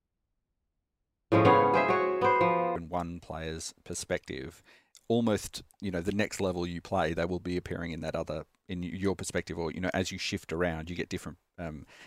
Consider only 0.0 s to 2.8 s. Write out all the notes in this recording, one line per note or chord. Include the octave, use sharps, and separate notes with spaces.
A2 F3 G#3 C#4
C#3 B3 C#5 F5
G#4 C5 E5
F#4 C#5
B3 C5
F3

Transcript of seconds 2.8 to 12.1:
in one player's perspective almost you know the next level you play, they will be appearing in that other in your perspective, or you know as you shift around, you get different um,